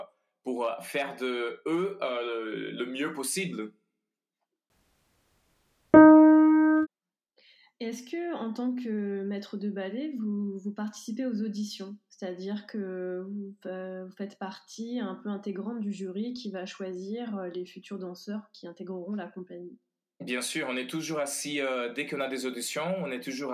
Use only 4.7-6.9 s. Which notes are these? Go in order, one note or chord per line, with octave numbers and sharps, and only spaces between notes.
D#4